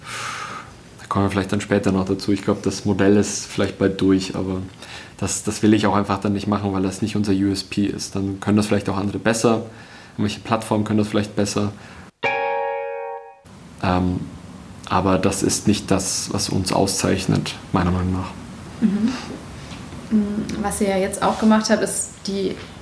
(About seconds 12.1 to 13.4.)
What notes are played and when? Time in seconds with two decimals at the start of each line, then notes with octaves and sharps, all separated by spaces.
12.24 A#4 C#5 G5 G#5